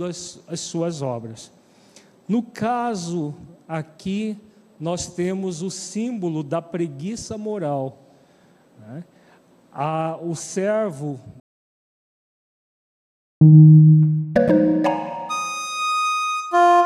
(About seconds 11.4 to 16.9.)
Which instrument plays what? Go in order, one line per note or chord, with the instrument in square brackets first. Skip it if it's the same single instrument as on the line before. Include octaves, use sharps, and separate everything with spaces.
[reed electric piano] D#3
[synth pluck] G3 A#3 B4 C#5
F3 G#3 D#4 C5
C#5 D5 F5 F#5 G#5 A#5
[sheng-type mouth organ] D#6
F4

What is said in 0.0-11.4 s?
as, as suas obras. No caso aqui, nós temos o símbolo da preguiça moral. Né? A, o servo